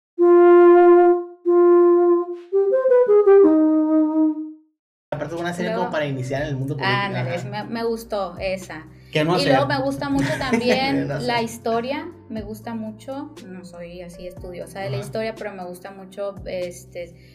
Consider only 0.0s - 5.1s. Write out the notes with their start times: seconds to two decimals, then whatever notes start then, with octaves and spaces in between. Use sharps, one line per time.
0.19 F4
1.46 F4
2.53 G4
2.71 C5
2.89 B4
3.08 G#4
3.25 G4
3.43 D#4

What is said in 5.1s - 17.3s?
aparte es una serie como para iniciar en el mundo político. Ah, me, me, gustó esa. y luego me gusta mucho también la historia. Me gusta mucho. No soy así estudiosa de la historia, pero me gusta mucho este